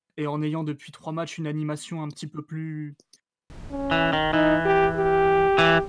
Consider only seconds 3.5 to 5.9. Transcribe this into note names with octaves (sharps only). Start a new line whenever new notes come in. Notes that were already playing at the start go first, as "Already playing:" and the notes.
C#4
E3
D#3
E3 D#4
G4
G4
E3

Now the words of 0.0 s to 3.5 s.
et en ayant depuis trois matchs une animation un petit peu plus,